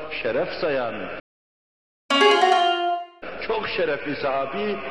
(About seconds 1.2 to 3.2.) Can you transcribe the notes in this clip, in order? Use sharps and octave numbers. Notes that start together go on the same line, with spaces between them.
C#4
G#4
F4
F#4
F4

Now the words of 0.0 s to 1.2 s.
şeref sayan,